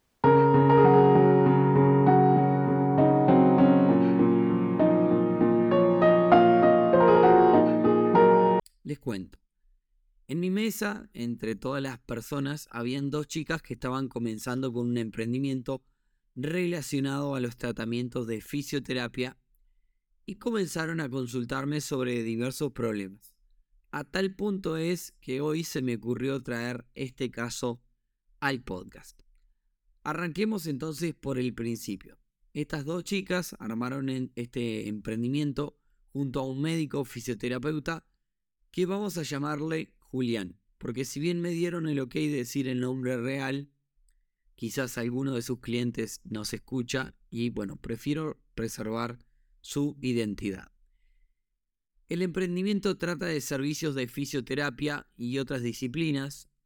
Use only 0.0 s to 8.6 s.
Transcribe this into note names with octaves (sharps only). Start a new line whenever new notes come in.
C#3 A#4
C#3
A#4
G#4
F#3 F#4
G#4
F#3
C#3
C#3
F#3 F#4
F#3
C#3
C#3 D#4
F#3 C4
F#3 C#4
A#2
A#2
F3
F3 D#4
A#2
A#2
F3 C#5
F3 D#5
A#2 F5
A#2 D#5
F3 C5
A#4
G#4
A#4
F3 F#4
A#2 D#4
A#2 G#4
F#3 A#4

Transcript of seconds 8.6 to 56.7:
les cuento. En mi mesa, entre todas las personas, habían dos chicas que estaban comenzando con un emprendimiento relacionado a los tratamientos de fisioterapia y comenzaron a consultarme sobre diversos problemas. A tal punto es que hoy se me ocurrió traer este caso al podcast. Arranquemos entonces por el principio. Estas dos chicas armaron este emprendimiento junto a un médico fisioterapeuta que vamos a llamarle Julián, porque si bien me dieron el ok de decir el nombre real, quizás alguno de sus clientes nos escucha y bueno, prefiero preservar su identidad. El emprendimiento trata de servicios de fisioterapia y otras disciplinas